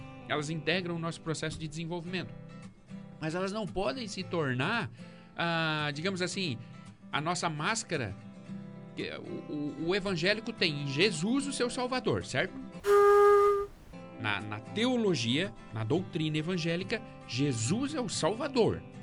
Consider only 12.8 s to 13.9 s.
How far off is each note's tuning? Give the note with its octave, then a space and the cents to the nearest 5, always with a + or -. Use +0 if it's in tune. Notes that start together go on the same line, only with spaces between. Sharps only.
G#4 -35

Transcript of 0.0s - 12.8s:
Elas integram o nosso processo de desenvolvimento. Mas elas não podem se tornar, ah, digamos assim, a nossa máscara. O- o evangélico tem em Jesus o seu Salvador, certo?